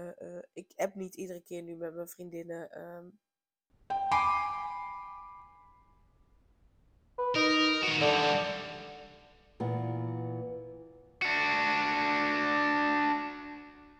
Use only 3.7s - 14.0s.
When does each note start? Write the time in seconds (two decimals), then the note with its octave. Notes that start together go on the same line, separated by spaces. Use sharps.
3.90 G5
4.11 G5 G#5 B5 D6 C7
7.18 B4
7.35 D#4 A#4
7.83 D#3 F#4
8.01 D3 E3 G3
9.60 A#2 E3 B3
11.22 D4 F#4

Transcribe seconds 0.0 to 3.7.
ik heb niet iedere keer nu met mijn vriendinnen um,